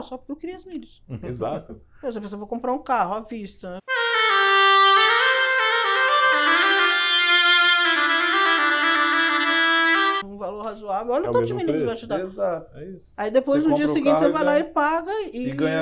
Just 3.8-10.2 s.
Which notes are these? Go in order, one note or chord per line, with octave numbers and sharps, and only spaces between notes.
C5
A#4
A4
G4
A4
A#4
C5
C5
C5
A4
A#4
G4
C5
D5
C5
D4
E4
F4
G4
F4
E4
D4
E4
F4
G4
E4
D4
D4
E4
D4
E4
D4
D4
E4
G4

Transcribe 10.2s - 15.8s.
um valor razoável, olha é o tanto de milhas vai te dar. Exato, é isso. Aí depois, você no dia seguinte, você vai lá e paga. E, e ganha